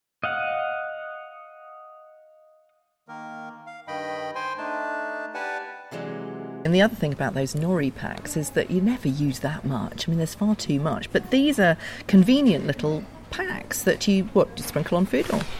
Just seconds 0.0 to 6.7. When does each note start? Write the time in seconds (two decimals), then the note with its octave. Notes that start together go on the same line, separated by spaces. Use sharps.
0.24 D#5 F5 F#5
3.08 D#3 A#3 A#4
3.67 F5
3.88 G2 D#3 D#5 G5 B5
4.35 C5 G5 G#5 C6
4.58 A3 D4 D#4 A5
5.34 G4 B4 D5 F#5 G#5 A5
5.91 C3 E3 F#3 G#3